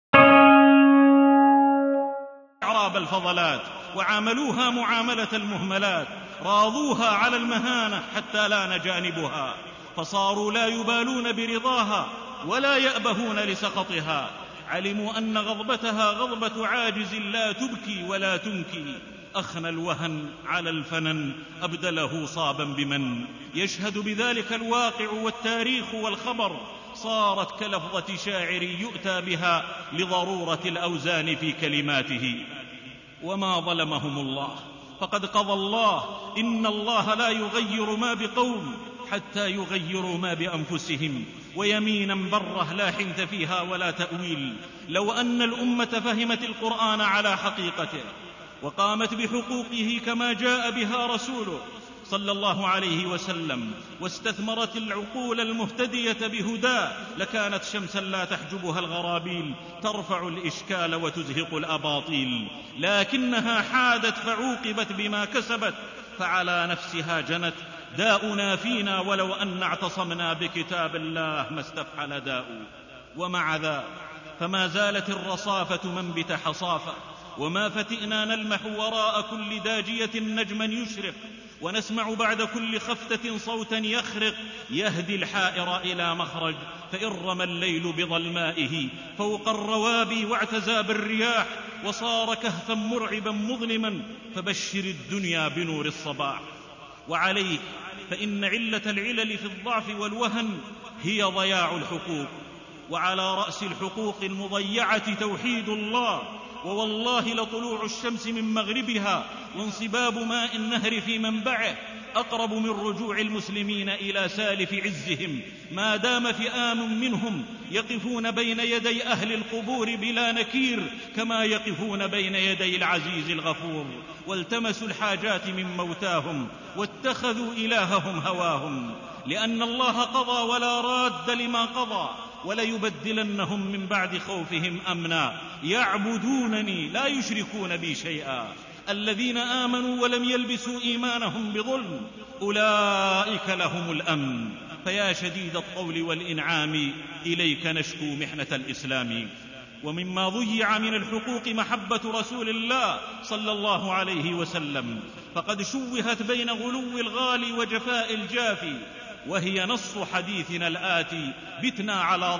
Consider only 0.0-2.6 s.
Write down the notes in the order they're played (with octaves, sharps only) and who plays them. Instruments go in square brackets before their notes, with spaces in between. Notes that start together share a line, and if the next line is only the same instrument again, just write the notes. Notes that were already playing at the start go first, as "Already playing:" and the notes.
[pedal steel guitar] C#4 C#5 D#5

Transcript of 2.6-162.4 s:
إعراب الفضلات وعاملوها معاملة المهملات. راضوها على المهانة حتى لأن جانبها فصاروا لا يبالون برضاها ولا يأبهون لسخطها علموا أن غضبتها غضبة عاجز لا تبكي ولا تنكي. اخنى الوهن على الفنن أبدله صابا بمن. يشهد بذلك الواقع والتاريخ والخبر. صارت كلفظة شاعر يؤتى بها لضرورة الأوزان في كلماته. وما ظلمهم الله. فقد قضى الله إن الله لا يغير ما بقوم. حتى يغيروا ما بأنفسهم ويمينا بره لا حنث فيها ولا تأويل. لو أن الأمة فهمت القرآن على حقيقته وقامت بحقوقه كما جاء بها رسوله صلى الله عليه وسلم واستثمرت العقول المهتدية بهداه لكانت شمسا لا تحجبها الغرابيل ترفع الإشكال وتزهق الأباطيل. لكنها حادت فعوقبت بما كسبت فعلى نفسها جنت داؤنا فينا ولو أن اعتصمنا بكتاب الله ما استفحل داء ومع ذا فما زالت الرصافة منبت حصافة وما فتئنا نلمح وراء كل داجية نجما يشرق ونسمع بعد كل خفتة صوتا يخرق يهدي الحائر إلى مخرج فإن رمى الليل بظلمائه فوق الروابي واعتزى بالرياح وصار كهفا مرعبا مظلما فبشر الدنيا بنور الصباح. وعليه فإن علة العلل في الضعف والوهن هي ضياع الحقوق وعلى رأس الحقوق المضيعة توحيد الله ووالله لطلوع الشمس من مغربها وانصباب ماء النهر في منبعه أقرب من رجوع المسلمين إلى سالف عزهم. ما دام فئام منهم يقفون بين يدي أهل القبور بلا نكير كما يقفون بين يدي العزيز الغفور. والتمسوا الحاجات من موتاهم واتخذوا إلههم هواهم. لأن الله قضى ولا راد لما قضى وليبدلنهم من بعد خوفهم أمنا. يعبدونني لا يشركون بي شيئا. الذين آمنوا ولم يلبسوا إيمانهم بظلم أولئك لهم الأمن. فيا شديد الطول والإنعام إليك نشكو محنة الإسلام. ومما ضيع من الحقوق محبة رسول الله صلى الله عليه وسلم. فقد شوهت بين غلو الغالي وجفاء الجافي. وهي نص حديثنا الآتي بتنا على